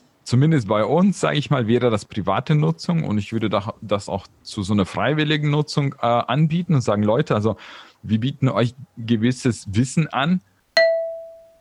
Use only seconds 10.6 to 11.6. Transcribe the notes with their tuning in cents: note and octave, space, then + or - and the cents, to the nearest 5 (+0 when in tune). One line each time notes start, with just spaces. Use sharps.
E5 +0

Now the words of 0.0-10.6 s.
zumindest bei uns, sage ich mal, wäre das private Nutzung und ich würde das auch zu so einer freiwilligen Nutzung äh, anbieten und sagen, Leute, also wir bieten euch gewisses Wissen an